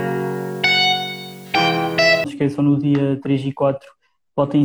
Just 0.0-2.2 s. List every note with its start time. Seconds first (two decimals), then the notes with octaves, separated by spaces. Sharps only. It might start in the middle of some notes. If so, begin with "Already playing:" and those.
Already playing: C#3 F#3 A#3
0.64 F#5
1.54 F2 C3 E3 G#3 G5
1.99 E5